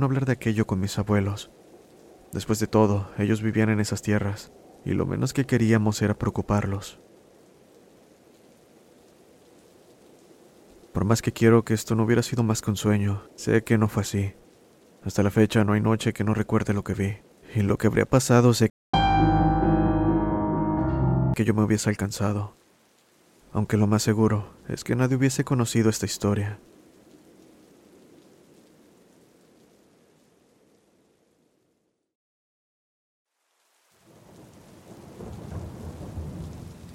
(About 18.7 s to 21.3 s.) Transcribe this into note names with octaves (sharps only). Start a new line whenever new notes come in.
G#1 G5
G#2 E3
G#1
G#2 E3
G#1
G#2 E3
G#1
G#2 E3
C2
C3 F3